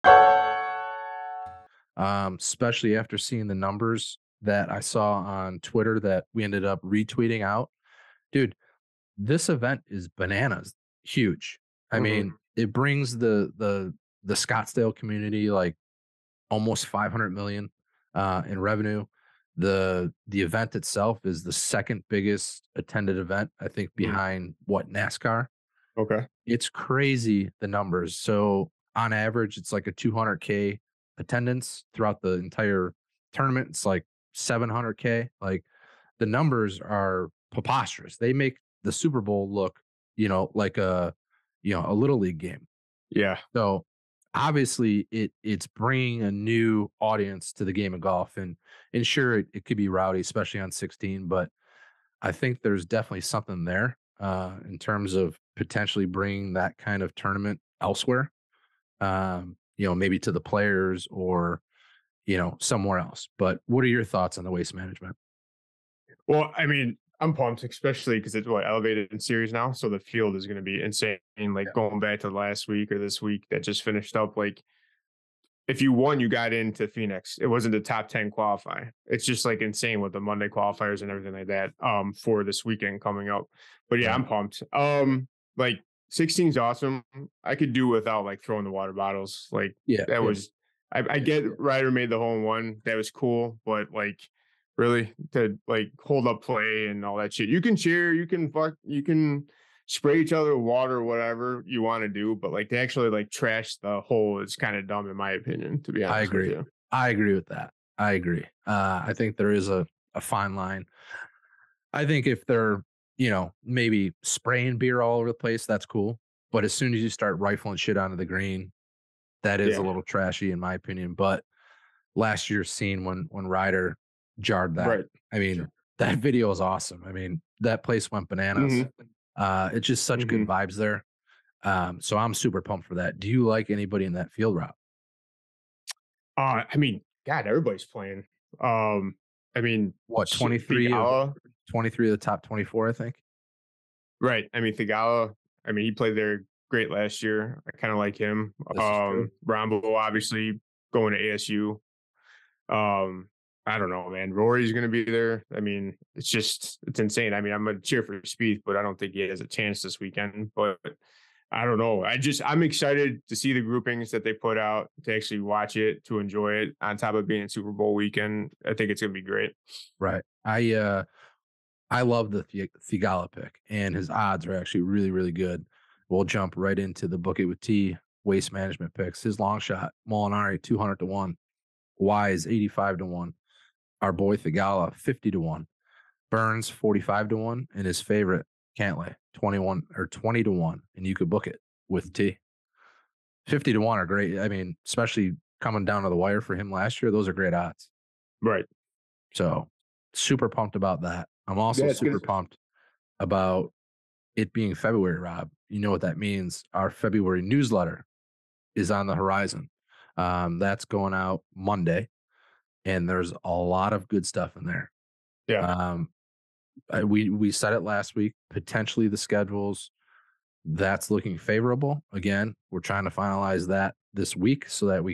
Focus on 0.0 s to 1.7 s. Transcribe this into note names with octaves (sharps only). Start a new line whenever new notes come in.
A4 C#5 F#5 G6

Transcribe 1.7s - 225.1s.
um, especially after seeing the numbers that I saw on Twitter that we ended up retweeting out. Dude, this event is bananas, huge. I Mhm. mean, it brings the the the Scottsdale community like almost 500 million uh, in revenue. The the event itself is the second biggest attended event, I think, behind what NASCAR. Okay. It's crazy the numbers. So on average, it's like a 200k attendance throughout the entire tournament. It's like 700k. Like the numbers are preposterous. They make the Super Bowl look, you know, like a you know a little league game. Yeah. So obviously it it's bringing a new audience to the game of golf and and sure it, it could be rowdy especially on 16 but i think there's definitely something there uh in terms of potentially bringing that kind of tournament elsewhere um you know maybe to the players or you know somewhere else but what are your thoughts on the waste management Well, I mean, I'm pumped, especially because it's what elevated in series now. So the field is going to be insane. Like Yeah. going back to last week or this week that just finished up. Like if you won, you got into Phoenix. It wasn't the top 10 qualify. It's just like insane with the Monday qualifiers and everything like that um for this weekend coming up. But yeah, Yeah. I'm pumped. Um like 16 is awesome. I could do without like throwing the water bottles. Like yeah that was I, I get Ryder made the hole in one. That was cool, but like really to like hold up play and all that shit. You can cheer, you can fuck, you can spray each other with water whatever you want to do, but like to actually like trash the hole is kind of dumb in my opinion. To be honest, I agree. I agree with that. I agree. Uh, I think there is a, a fine line. I think if they're, you know, maybe spraying beer all over the place, that's cool. But as soon as you start rifling shit onto the green, that is a little trashy in my opinion. But last year's scene when when Ryder jarred that, Right. I mean, Sure. that video is awesome. I mean, that place went bananas. Mhm. Uh, it's just such good vibes there. Um, so I'm super pumped for that. Do you like anybody in that field route? Uh, I mean, God, everybody's playing. Um, I mean, What 23 of, Theegala, 23 of the top 24, I think. right? I mean, Theegala. I mean, he played there great last year. I kind of like him. This is Um. Rahmbo, obviously going to ASU. Um, I don't know, man. Rory's going to be there. I mean, it's just it's insane. I mean, I'm going to cheer for Spieth, but I don't think he has a chance this weekend. But I don't know. I just I'm excited to see the groupings that they put out to actually watch it to enjoy it. On top of being Super Bowl weekend, I think it's going to be great. Right. I uh I love the Thi- Theegala pick, and his odds are actually really, really good. We'll jump right into the book it with T waste management picks. His long shot, Molinari, 200 to 1. Wise, 85 to 1. Our boy Theegala, 50 to 1. Burns, 45 to 1. And his favorite, Cantlay, 21 or 20 to 1. And you could book it with T. 50 to 1 are great. I mean, especially coming down to the wire for him last year, those are great odds. Right. So super pumped about that. I'm also Yeah, super pumped about it being February, Rob. You know what that means. Our February newsletter is on the horizon. Um, that's going out Monday, and there's a lot of good stuff in there. Yeah. Um, I- we we said it last week. Potentially the schedules that's looking favorable. Again, we're trying to finalize that this week so that we